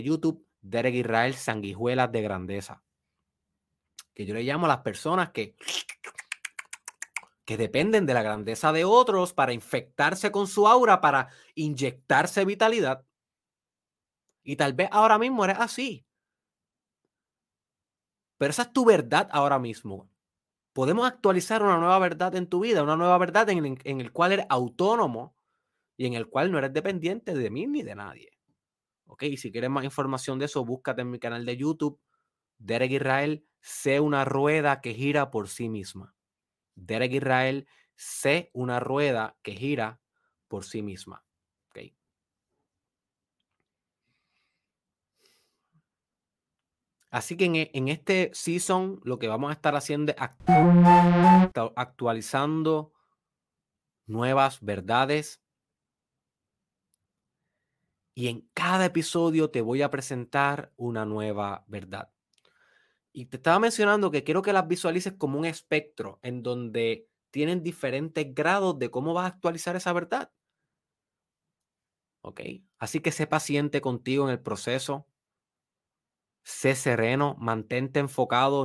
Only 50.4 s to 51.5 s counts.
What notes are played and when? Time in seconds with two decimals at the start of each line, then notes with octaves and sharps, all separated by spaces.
50.48 F3 F#5
50.55 D#3
50.63 F3
50.86 A5
51.24 F#3 A5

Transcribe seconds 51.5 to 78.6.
actualizando nuevas verdades, y en cada episodio te voy a presentar una nueva verdad. Y te estaba mencionando que quiero que las visualices como un espectro en donde tienen diferentes grados de cómo vas a actualizar esa verdad. ¿Ok? Así que sé paciente contigo en el proceso. Sé sereno, mantente enfocado.